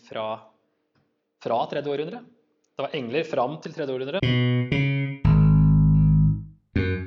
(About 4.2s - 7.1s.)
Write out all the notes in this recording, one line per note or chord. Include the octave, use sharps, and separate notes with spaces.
B2
C#3
G#1
F#2